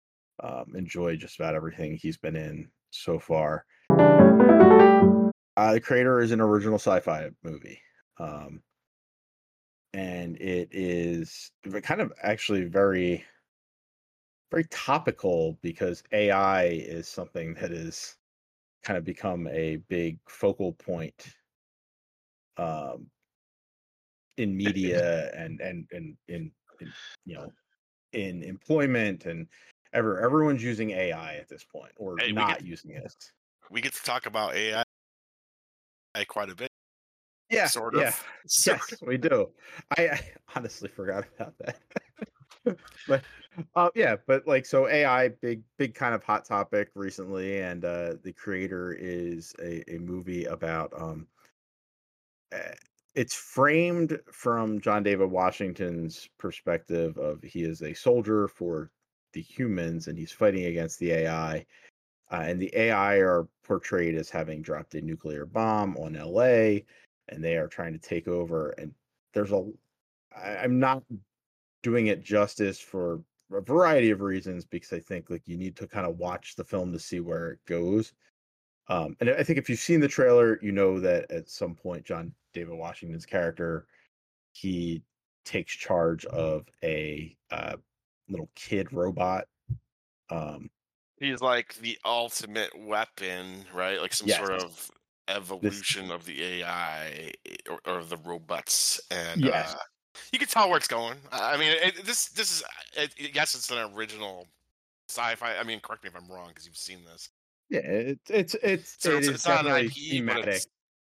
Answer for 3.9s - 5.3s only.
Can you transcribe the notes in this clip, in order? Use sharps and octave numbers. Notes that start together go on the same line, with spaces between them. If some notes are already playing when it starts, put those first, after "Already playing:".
Already playing: C#3 E3 G3
D4
A2 G3 C#4
B3
E4
A2 G3 F#4
A4
G4
A2 G3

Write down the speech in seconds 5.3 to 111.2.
Uh, the creator is an original sci-fi movie, um, and it is kind of actually very, very topical because AI is something that is kind of become a big focal point um, in media and and and in, in you know in employment and ever everyone's using AI at this point or Hey, not get- using it. We get to talk about AI quite a bit. Yeah, sort of. Yeah, yes, we do. I, I honestly forgot about that. but uh, yeah, but like so AI big big kind of hot topic recently and uh the creator is a, a movie about um uh, it's framed from John David Washington's perspective of he is a soldier for the humans and he's fighting against the AI. Uh, and the AI are portrayed as having dropped a nuclear bomb on LA and they are trying to take over and there's a I, i'm not doing it justice for a variety of reasons because i think like you need to kind of watch the film to see where it goes um and i think if you've seen the trailer you know that at some point john david washington's character he takes charge of a uh, little kid robot um He's like the ultimate weapon, right? Like some Yes. sort of evolution of the AI eh, or, or the robots, and uh, Yes. uh, you can tell where it's going. I mean, it, this this is eh, it, yes, it's an original sci-fi. I mean, correct me if I'm wrong because you've seen this. yeah it's it's it's So it's, it's not an IP, but thematic it's